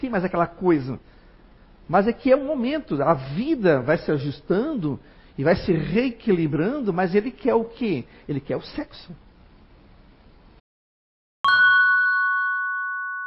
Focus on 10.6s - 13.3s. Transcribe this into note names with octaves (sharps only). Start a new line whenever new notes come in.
C#6 F#6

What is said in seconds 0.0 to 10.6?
tem mais aquela coisa. Mas é que é um momento, a vida vai se ajustando e vai se reequilibrando, mas ele quer o quê? Ele quer o sexo